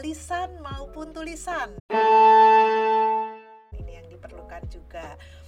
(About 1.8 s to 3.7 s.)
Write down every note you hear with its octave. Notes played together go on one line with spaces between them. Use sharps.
A3 A5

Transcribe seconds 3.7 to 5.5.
Ini yang diperlukan juga